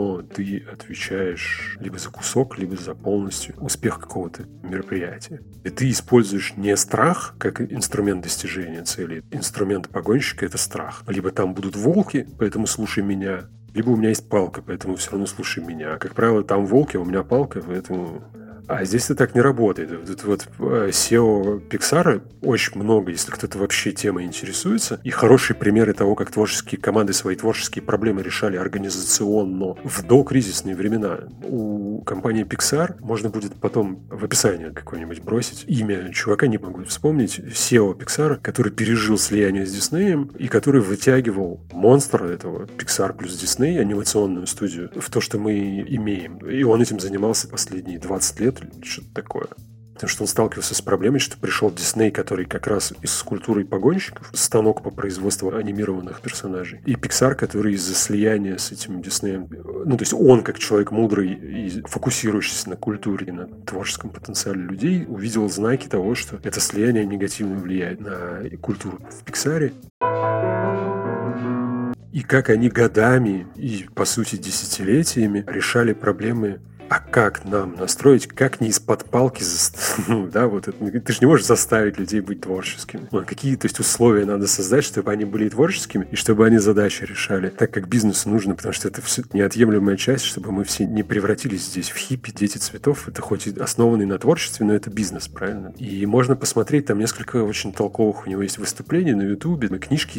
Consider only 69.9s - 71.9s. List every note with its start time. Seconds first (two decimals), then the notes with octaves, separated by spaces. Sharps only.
70.01 A2 B4
70.23 A2
70.42 F#3
70.63 G3
70.84 G3
71.05 A#2
71.25 B2
71.45 B2
71.66 B2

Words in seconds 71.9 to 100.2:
и как они годами и, по сути, десятилетиями решали проблемы а как нам настроить, как не из-под палки, ну, да, вот это, ты же не можешь заставить людей быть творческими. Ну, какие, то есть, условия надо создать, чтобы они были творческими и чтобы они задачи решали так, как бизнесу нужно, потому что это все неотъемлемая часть, чтобы мы все не превратились здесь в хиппи, дети цветов. Это хоть и основанный на творчестве, но это бизнес, правильно? И можно посмотреть, там несколько очень толковых у него есть выступлений на Ютубе, на книжке,